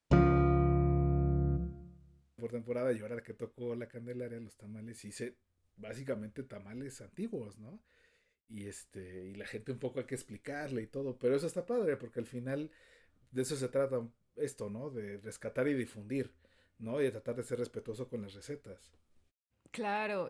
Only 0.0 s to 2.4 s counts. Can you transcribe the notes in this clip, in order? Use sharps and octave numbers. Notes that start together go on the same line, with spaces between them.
C#2 F3